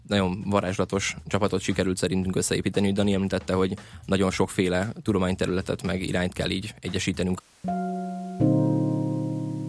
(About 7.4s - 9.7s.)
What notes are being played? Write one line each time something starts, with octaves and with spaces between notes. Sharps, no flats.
F#3 F5
A#2 D3 F#3 C4 D#4 C5